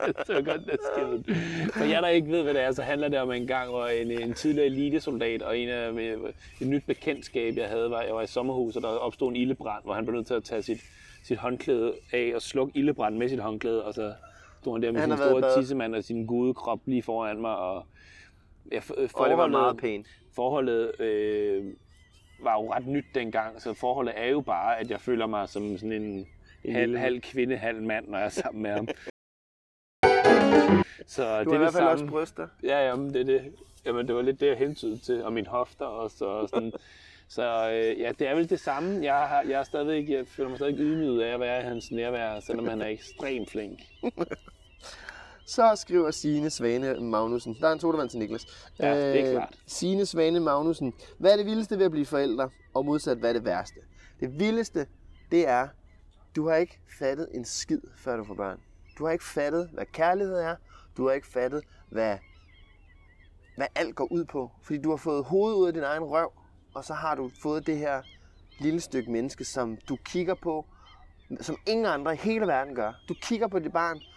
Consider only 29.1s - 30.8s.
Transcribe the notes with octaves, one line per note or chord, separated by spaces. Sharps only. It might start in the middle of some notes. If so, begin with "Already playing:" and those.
G4 A4 B4 F#5 G5
A#3 C#4 E4 G4 G#4 B4
G#3 C#4
D4 G4 G#4 A#4
G2 F3